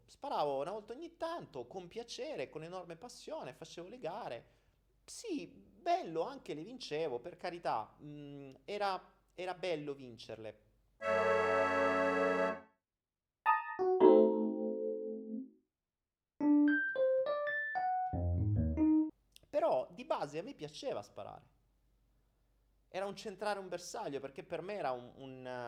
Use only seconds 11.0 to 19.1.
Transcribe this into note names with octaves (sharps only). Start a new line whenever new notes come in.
F#2 A3 C#5 E5
A5 A#5 D#6
F#4
A3 C4 D#4 F#4 A#5
D4
G6
C5
D5
A6
F#5
F2
G#2
D#2
D#4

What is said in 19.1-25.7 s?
Però di base a me piaceva sparare era un centrare un bersaglio perché per me era un, un,